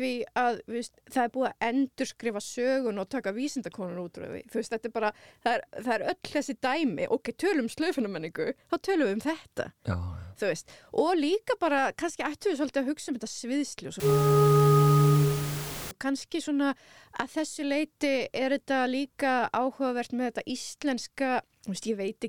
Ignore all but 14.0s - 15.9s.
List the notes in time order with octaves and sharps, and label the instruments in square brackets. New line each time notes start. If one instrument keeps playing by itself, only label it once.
[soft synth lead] D3 [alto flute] G#4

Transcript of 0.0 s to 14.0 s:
því að veist, það er búið að endur skrifa sögun og taka vísindakonur út úr því. Þú veist, þetta er bara, það er, það er öll þessi dæmi. Ok, tölum um slöfunamenningu þá tölum við um þetta, já, þú veist og líka bara, kannski ættum við svolítið að hugsa um þetta sviðsljós